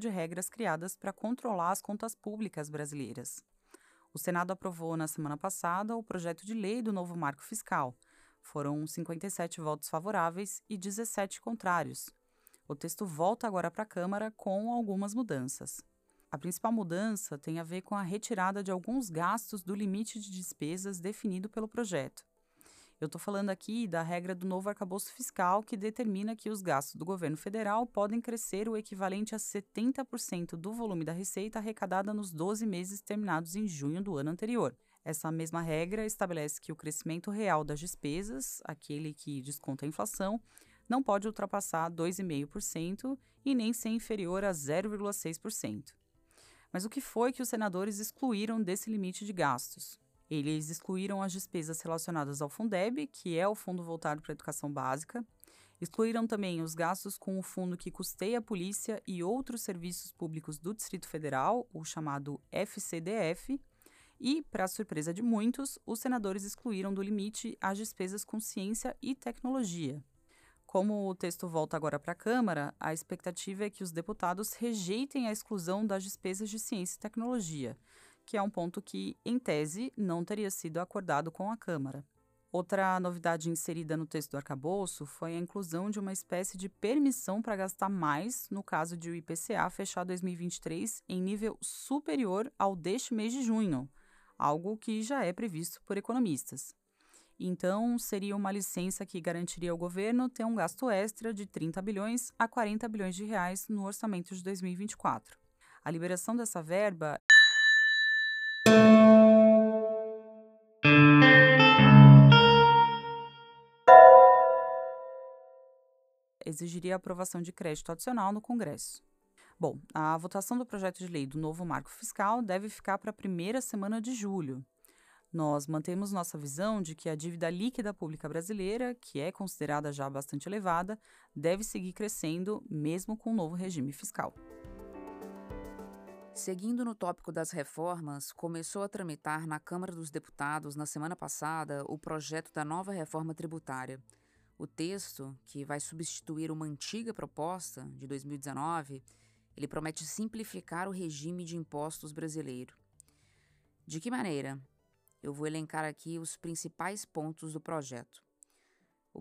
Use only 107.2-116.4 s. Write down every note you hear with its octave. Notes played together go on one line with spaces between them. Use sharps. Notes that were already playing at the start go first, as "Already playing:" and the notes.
A6
A3
D3
C4
A4
C#2
A#4
B4 C5 D#5 E5 F#5 B5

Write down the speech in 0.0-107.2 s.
de regras criadas para controlar as contas públicas brasileiras. O Senado aprovou na semana passada o projeto de lei do novo marco fiscal. Foram 57 votos favoráveis e 17 contrários. O texto volta agora para a Câmara com algumas mudanças. A principal mudança tem a ver com a retirada de alguns gastos do limite de despesas definido pelo projeto. Eu estou falando aqui da regra do novo arcabouço fiscal que determina que os gastos do governo federal podem crescer o equivalente a 70% do volume da receita arrecadada nos 12 meses terminados em junho do ano anterior. Essa mesma regra estabelece que o crescimento real das despesas, aquele que desconta a inflação, não pode ultrapassar 2,5% e nem ser inferior a 0,6%. Mas o que foi que os senadores excluíram desse limite de gastos? Eles excluíram as despesas relacionadas ao Fundeb, que é o fundo voltado para a educação básica. Excluíram também os gastos com o fundo que custeia a polícia e outros serviços públicos do Distrito Federal, o chamado FCDF. E, para surpresa de muitos, os senadores excluíram do limite as despesas com ciência e tecnologia. Como o texto volta agora para a Câmara, a expectativa é que os deputados rejeitem a exclusão das despesas de ciência e tecnologia, que é um ponto que, em tese, não teria sido acordado com a Câmara. Outra novidade inserida no texto do arcabouço foi a inclusão de uma espécie de permissão para gastar mais no caso de o IPCA fechar 2023 em nível superior ao deste mês de junho, algo que já é previsto por economistas. Então, seria uma licença que garantiria ao governo ter um gasto extra de 30 bilhões a 40 bilhões de reais no orçamento de 2024. A liberação dessa verba